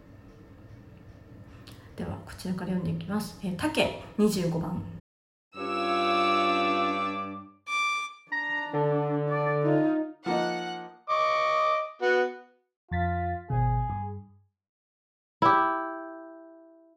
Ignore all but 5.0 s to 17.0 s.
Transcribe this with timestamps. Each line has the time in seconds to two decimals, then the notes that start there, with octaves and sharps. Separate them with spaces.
5.57 G2 C#4 F4 C#5 D6 E6
7.68 D6
8.32 D4 A#5
8.73 D3
9.29 D5
9.63 D#4 F4
10.26 F3 A#3 D#4 F#5
11.09 D#5 C#6 D6
12.02 B3 F#4
12.92 F2 F4 A6 B6
13.50 G#1 B2 G#4
13.90 G2
15.42 E4 G4